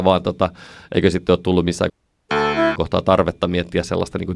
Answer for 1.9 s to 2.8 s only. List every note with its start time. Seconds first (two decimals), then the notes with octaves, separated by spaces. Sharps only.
2.31 D2 A4
2.56 E4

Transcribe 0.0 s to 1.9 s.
vaan tota, eikö sitten ole tullut missään